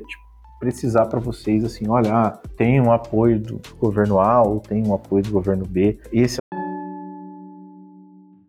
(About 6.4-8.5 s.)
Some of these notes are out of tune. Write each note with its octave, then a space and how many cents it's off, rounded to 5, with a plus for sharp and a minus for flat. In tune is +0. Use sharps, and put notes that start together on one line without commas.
F#3 +0 D4 +0 A5 -35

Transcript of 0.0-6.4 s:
tipo, precisar para vocês assim, olha, ah, tem um apoio do governo A ou tem um apoio do governo B. Esse